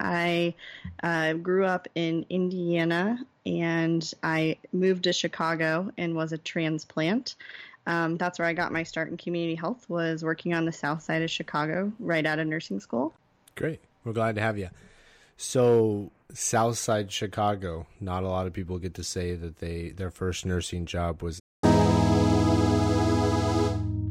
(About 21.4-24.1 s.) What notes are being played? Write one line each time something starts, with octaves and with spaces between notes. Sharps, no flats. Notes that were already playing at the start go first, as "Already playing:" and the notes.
E2 G#2 B3 D#4 E4 G#4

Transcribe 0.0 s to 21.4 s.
I uh, grew up in Indiana and I moved to Chicago and was a transplant. Um, that's where I got my start in community health. Was working on the south side of Chicago, right out of nursing school. Great. We're glad to have you. So, Southside Chicago. Not a lot of people get to say that they their first nursing job was